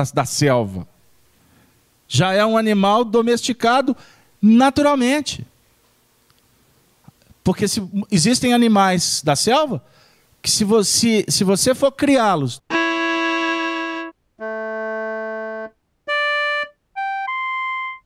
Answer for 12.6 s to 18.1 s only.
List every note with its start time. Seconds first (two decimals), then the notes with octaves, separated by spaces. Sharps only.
12.71 E4 C#5
14.40 A3
16.08 D5
16.96 G5
17.28 C6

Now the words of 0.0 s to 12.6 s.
da selva. Já é um animal domesticado naturalmente. Porque se, existem animais da selva que se você, se você for criá-los